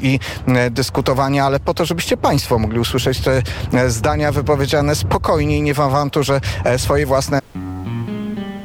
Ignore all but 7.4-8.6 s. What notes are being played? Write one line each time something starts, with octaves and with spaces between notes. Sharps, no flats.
F#2
A#2
G#3
G3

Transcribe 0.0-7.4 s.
i dyskutowania, ale po to, żebyście Państwo mogli usłyszeć te zdania wypowiedziane spokojnie i nie w awanturze swoje własne